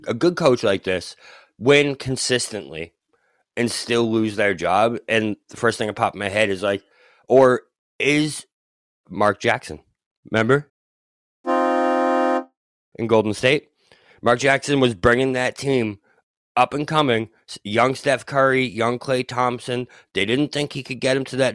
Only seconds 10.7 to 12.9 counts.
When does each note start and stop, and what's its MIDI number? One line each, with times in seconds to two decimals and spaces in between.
11.47 12.37 60
11.47 12.37 63
11.47 12.37 65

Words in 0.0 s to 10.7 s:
a good coach like this win consistently and still lose their job, and the first thing that popped in my head is like, or is Mark Jackson? Remember